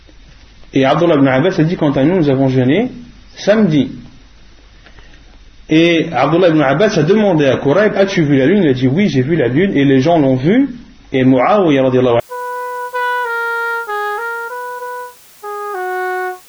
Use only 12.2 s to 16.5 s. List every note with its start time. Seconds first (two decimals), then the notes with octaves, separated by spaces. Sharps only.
12.31 B4
12.94 B4
13.25 A#4
13.88 G#4
14.18 A#4
14.50 B4
14.81 B4
15.44 G#4
15.75 F#4